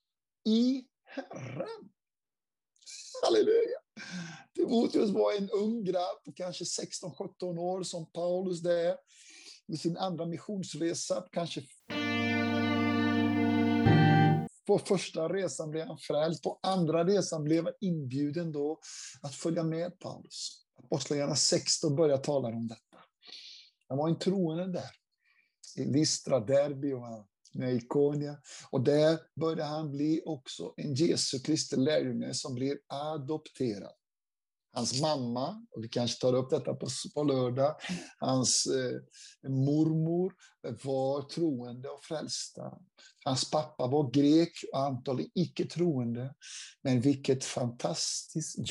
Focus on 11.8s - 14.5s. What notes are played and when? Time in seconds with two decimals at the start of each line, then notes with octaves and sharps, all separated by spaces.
11.91 G#2 A#3 D4
13.86 A2 D#3 F3 G4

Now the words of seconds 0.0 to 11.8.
i Herren. Halleluja! Timoteus var en ung grabb, kanske 16-17 år, som Paulus där, med sin andra missionsresa, kanske